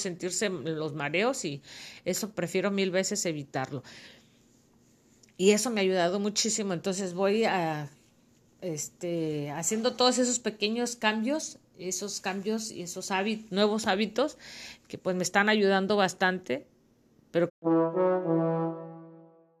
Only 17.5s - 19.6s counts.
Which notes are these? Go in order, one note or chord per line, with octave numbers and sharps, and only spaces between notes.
E3
F#3
E3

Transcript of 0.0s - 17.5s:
sentirse los mareos y eso prefiero mil veces evitarlo. Y eso me ha ayudado muchísimo. Entonces voy a, este, haciendo todos esos pequeños cambios, esos cambios y esos nuevos hábitos que pues me están ayudando bastante. Pero